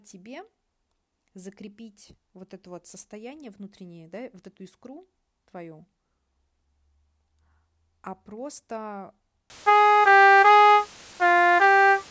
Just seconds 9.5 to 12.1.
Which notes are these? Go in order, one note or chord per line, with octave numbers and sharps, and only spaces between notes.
G#4
G4
G#4
F4
G4